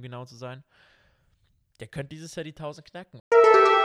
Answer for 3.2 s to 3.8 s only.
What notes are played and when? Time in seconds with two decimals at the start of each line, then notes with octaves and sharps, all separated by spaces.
3.32 A#4 E5
3.44 A4
3.54 G4
3.65 G4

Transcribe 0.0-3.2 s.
genau zu sein. Der könnte dieses Jahr die 1000 knacken.